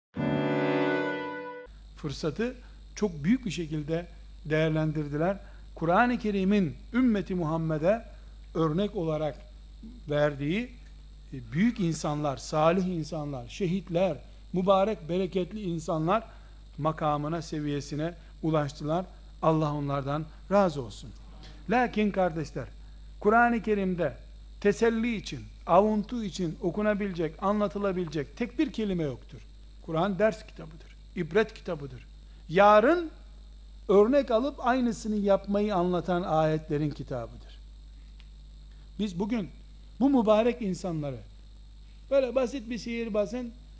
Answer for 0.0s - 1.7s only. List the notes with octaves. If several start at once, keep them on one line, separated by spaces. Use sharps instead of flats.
F#2 D3 A3 B3 D4 B4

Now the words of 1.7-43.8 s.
fırsatı çok büyük bir şekilde değerlendirdiler. Kur'an-ı Kerim'in ümmeti Muhammed'e örnek olarak verdiği e, büyük insanlar, salih insanlar, şehitler, mübarek, bereketli insanlar makamına, seviyesine ulaştılar. Allah onlardan razı olsun. Lakin kardeşler, Kur'an-ı Kerim'de teselli için, avuntu için okunabilecek, anlatılabilecek tek bir kelime yoktur. Kur'an ders kitabıdır, ibret kitabıdır. Yarın örnek alıp aynısını yapmayı anlatan ayetlerin kitabıdır. Biz bugün bu mübarek insanları böyle basit bir sihirbazın